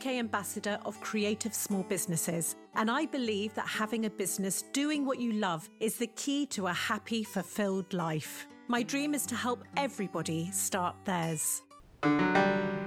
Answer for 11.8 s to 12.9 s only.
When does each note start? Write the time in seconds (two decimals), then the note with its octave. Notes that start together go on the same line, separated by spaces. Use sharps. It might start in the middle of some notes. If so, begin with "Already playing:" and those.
12.03 D3
12.19 F#3
12.35 G3